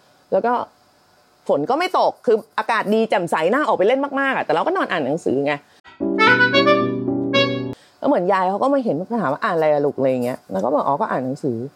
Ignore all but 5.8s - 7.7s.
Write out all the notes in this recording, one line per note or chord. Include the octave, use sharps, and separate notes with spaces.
G3 C#4 E4 G4
A4
B2 B4
B4
G3 C#4 E4 G4 C#5
D5
B2
G3 C#4 E4 G4
B2 C#5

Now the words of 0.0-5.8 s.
แล้วก็ฝนก็ไม่ตกคืออากาศดีแจ่มใสหน่าออกไปเล่นมากๆอะแต่เราก็นอนอ่านหนังสือไง